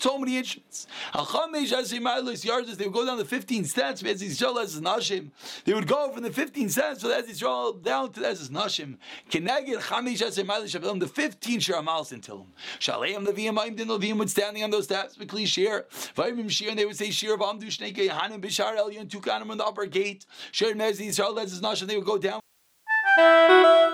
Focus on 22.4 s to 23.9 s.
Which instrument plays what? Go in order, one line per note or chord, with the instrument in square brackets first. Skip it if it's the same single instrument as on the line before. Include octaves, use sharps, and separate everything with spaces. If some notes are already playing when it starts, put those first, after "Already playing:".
[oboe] A5
G5
[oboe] E4 [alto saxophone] E5
[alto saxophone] F#4
E5